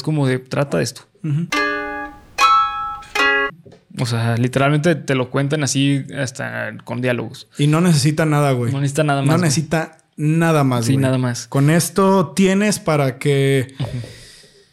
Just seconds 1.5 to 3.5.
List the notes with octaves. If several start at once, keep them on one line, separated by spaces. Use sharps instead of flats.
D4 G#4
G#5 C#6 E6
C#4 G#4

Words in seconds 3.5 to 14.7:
O sea, literalmente te lo cuentan así hasta con diálogos. Y no necesita nada, güey. No necesita nada más. No necesita nada más, Sí, nada más. Con esto tienes para que.